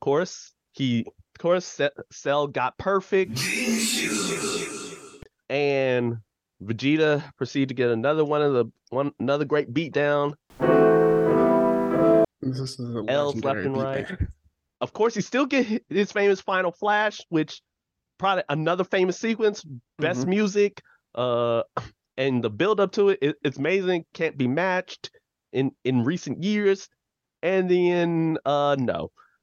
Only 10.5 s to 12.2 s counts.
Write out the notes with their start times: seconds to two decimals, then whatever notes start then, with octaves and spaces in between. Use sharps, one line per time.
10.60 C3 E3 A3 C4 F#4
11.26 G3 B3 E4 B4
11.91 E3 A3 C4 E4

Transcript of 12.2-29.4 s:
This is a L's left and right. beatdown. Of course, he still get his famous final flash, which probably another famous sequence, best Mhm. music, uh, and the build up to it, it, it's amazing, can't be matched in in recent years. And then, uh, no,